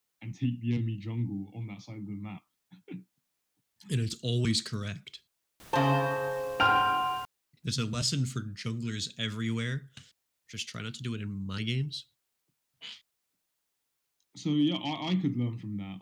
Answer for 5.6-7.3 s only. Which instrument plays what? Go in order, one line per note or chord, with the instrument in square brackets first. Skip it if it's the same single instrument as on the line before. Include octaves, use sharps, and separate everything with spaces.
[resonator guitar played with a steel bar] C#3 C5 [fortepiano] A5
[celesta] F#5 C6 G6 [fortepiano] G5 [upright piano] F6 F7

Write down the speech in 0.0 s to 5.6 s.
and take the enemy jungle on that side of the map. and it's always correct.